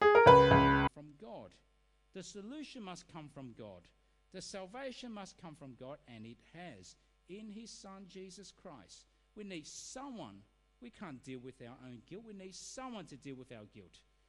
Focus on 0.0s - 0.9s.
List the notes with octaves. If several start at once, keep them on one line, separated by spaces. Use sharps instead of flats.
G#4
A#4
C#2 B4
C#2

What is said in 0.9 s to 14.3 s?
from God. The solution must come from God. The salvation must come from God, and it has in His Son Jesus Christ. We need someone. We can't deal with our own guilt. We need someone to deal with our guilt.